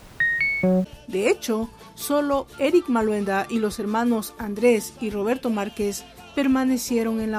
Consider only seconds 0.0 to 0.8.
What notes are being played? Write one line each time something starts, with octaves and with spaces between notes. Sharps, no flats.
A#6
C#7
F#3